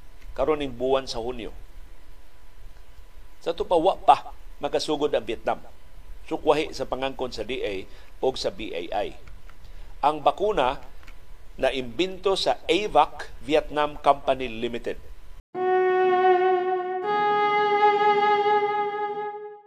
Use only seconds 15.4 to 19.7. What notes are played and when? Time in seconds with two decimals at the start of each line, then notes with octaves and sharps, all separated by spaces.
15.58 F#4
17.06 G#4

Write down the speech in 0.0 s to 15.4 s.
Karon ning buwan sa Hunyo. Sa to pa makasugod ang Vietnam. Sukwahi sa pangangkon sa DA o sa BAI. Ang bakuna na imbento sa AVAC Vietnam Company Limited.